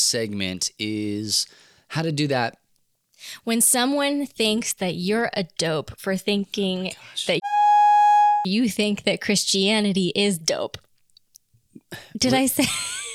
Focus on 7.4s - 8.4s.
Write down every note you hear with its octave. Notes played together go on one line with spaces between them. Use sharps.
G#5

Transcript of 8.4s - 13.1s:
you think that Christianity is dope. Did I say